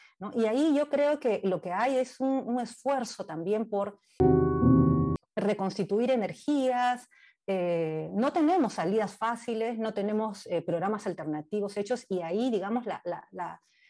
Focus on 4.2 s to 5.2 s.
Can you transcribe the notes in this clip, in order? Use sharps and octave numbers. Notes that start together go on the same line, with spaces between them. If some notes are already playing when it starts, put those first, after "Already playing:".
Already playing: E2 C3 D#3 F#4
E2 C3 D#3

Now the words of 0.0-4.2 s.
¿no? Y ahí yo creo que lo que hay es un, esfuerzo también por